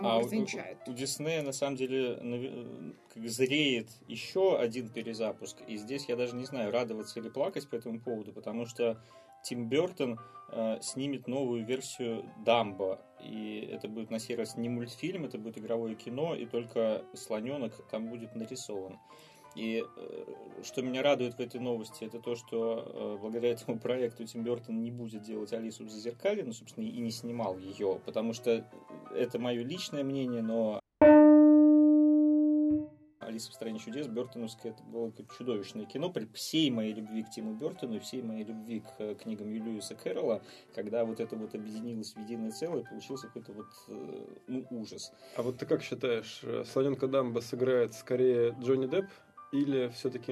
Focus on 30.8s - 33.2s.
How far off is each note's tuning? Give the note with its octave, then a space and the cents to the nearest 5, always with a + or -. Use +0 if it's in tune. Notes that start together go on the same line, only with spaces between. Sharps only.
D4 +45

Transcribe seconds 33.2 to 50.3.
Алиса в стране чудес Бертоновская это было как чудовищное кино при всей моей любви к Тиму Бертону и всей моей любви к э, книгам Юлиуса Кэрролла, когда вот это вот объединилось в единое целое, получился какой-то вот ну, ужас. А вот ты как считаешь, Слоненка Дамбо сыграет скорее Джонни Депп или все-таки